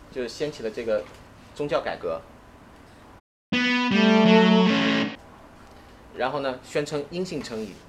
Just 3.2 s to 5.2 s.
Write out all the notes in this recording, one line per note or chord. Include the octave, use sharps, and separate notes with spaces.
B3
G3 A3
F#3
A3 C#4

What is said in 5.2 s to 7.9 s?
然后呢，宣称阴性称语，